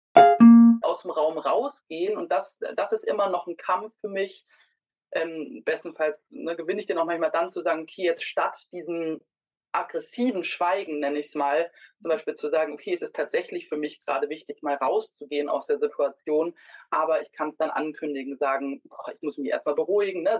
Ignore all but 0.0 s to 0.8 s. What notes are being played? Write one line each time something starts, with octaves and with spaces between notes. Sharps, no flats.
G#4 F5
A#3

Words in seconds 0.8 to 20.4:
aus dem Raum rausgehen. Und das, das ist immer noch ein Kampf für mich. Ähm, bestenfalls ne, gewinne ich den auch manchmal dann zu sagen, okay, jetzt statt diesen aggressiven Schweigen, nenne ich es mal, zum Beispiel zu sagen, okay, es ist tatsächlich für mich gerade wichtig, mal rauszugehen aus der Situation, aber ich kann es dann ankündigen, sagen, boah, ich muss mich erstmal beruhigen, ne?